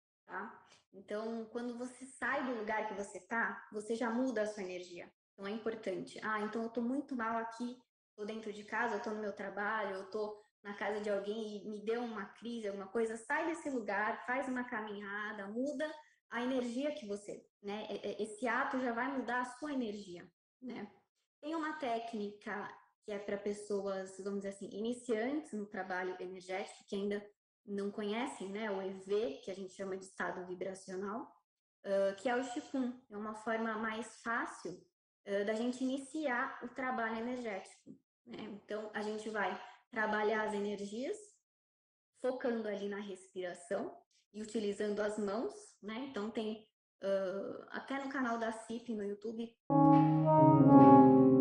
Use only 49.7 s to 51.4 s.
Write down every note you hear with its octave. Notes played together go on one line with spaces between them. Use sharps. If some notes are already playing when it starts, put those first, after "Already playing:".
Already playing: D#3 C#4 D#4
D#4
C#3 C#4
C#4
C4
A3 C#4
C3 C4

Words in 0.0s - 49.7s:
tá? Então, quando você sai do lugar que você tá, você já muda a sua energia. Então, é importante. Ah, então eu tô muito mal aqui, tô dentro de casa, tô no meu trabalho, tô na casa de alguém e me deu uma crise, alguma coisa, sai desse lugar, faz uma caminhada, muda a energia que você, né? Esse ato já vai mudar a sua energia, né? Tem uma técnica que é para pessoas, vamos dizer assim, iniciantes no trabalho energético, que ainda não conhecem, né, o EV, que a gente chama de estado vibracional, uh, que é o Qigong. É uma forma mais fácil uh, da gente iniciar o trabalho energético. Né? Então, a gente vai trabalhar as energias, focando ali na respiração e utilizando as mãos, né? Então, tem uh, até no canal da CIP no YouTube